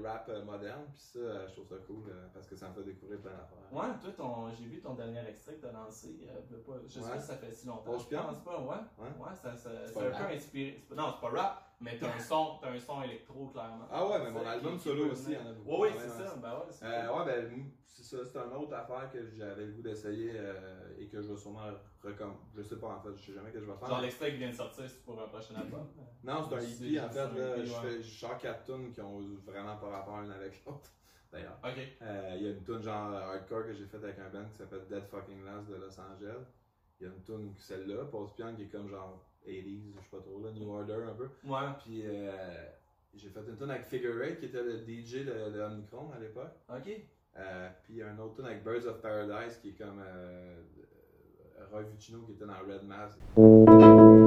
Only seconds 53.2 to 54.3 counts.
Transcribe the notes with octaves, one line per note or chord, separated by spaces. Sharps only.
A2
A2 E4
E4
E4